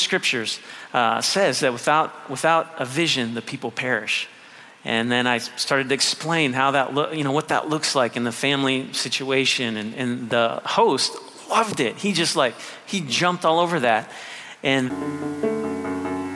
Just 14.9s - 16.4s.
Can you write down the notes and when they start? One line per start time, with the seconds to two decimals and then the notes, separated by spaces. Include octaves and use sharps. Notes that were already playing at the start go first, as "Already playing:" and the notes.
Already playing: F#2 D3
15.01 D3
15.22 D3
15.43 A3
15.63 F#2
15.84 F#2
16.05 F#2